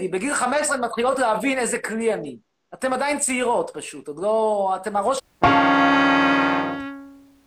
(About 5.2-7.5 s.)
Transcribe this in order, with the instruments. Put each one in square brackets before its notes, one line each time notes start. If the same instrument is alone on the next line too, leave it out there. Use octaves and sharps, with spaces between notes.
[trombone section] G2 D#3 F3 [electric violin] C#4 [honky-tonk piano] F5 A5 C#6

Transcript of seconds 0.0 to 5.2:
לי, בגיל 15 הן מתחילות להבין איזה כלי אני. אתם עדיין צעירות פשוט, עוד לא... אתם, הראש